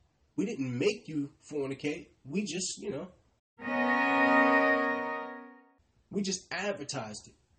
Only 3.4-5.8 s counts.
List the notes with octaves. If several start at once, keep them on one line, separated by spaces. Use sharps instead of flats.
B3 C#4 A#4 D#5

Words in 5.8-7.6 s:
we just advertised it,